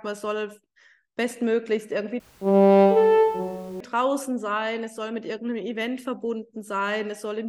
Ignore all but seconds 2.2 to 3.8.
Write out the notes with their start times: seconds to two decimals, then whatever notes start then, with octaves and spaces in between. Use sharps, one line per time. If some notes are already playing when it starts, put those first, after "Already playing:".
2.43 G3
2.91 A4
3.35 F#3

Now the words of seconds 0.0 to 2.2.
was soll bestmöglichst irgendwie